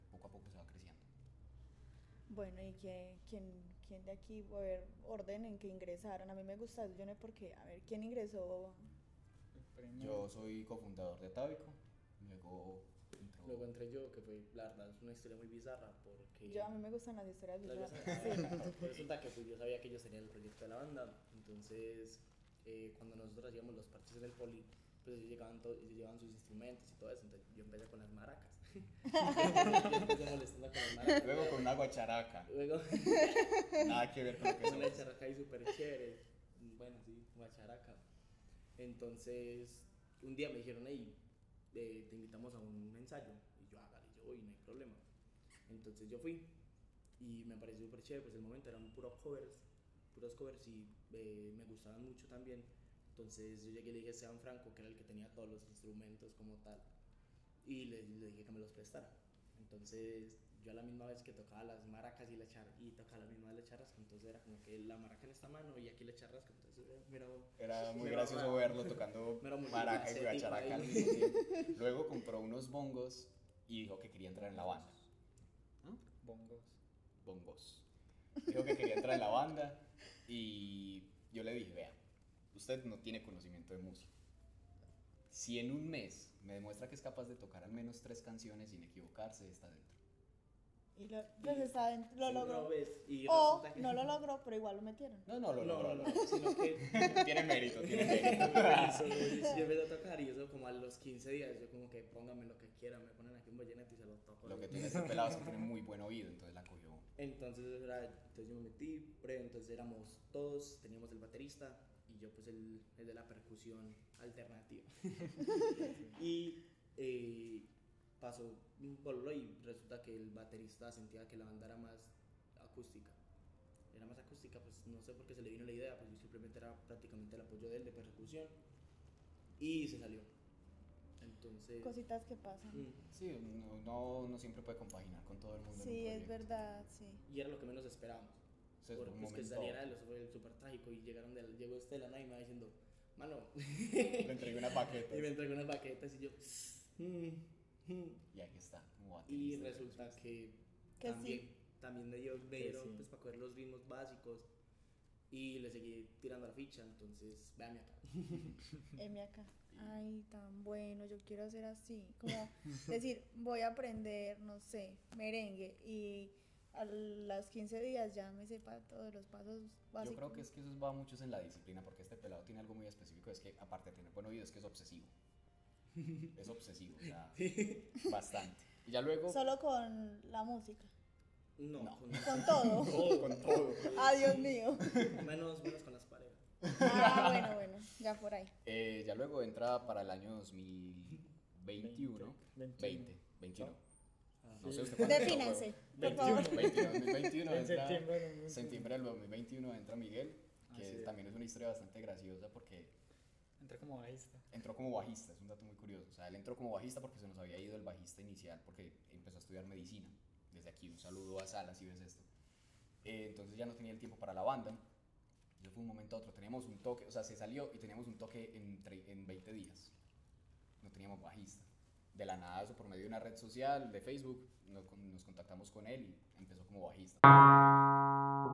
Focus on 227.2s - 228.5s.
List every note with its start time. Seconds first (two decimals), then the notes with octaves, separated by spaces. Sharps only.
227.24 C#3